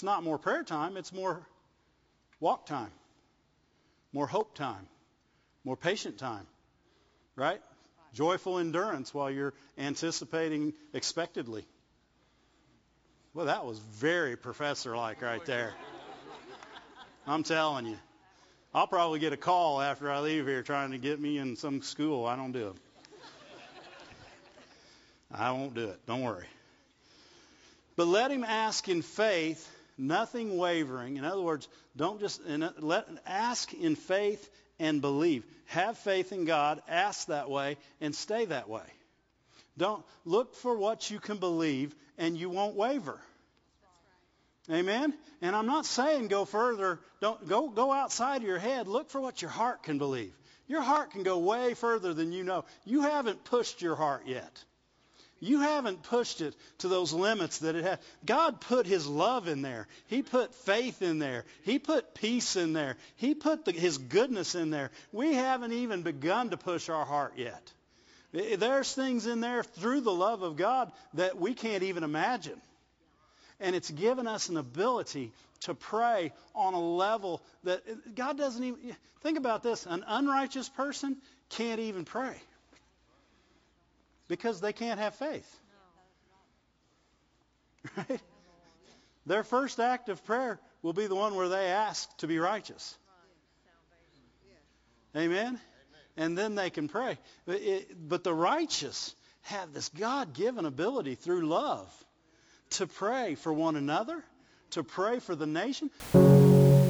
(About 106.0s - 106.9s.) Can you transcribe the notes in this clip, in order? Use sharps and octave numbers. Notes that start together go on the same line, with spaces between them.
C#3 F#3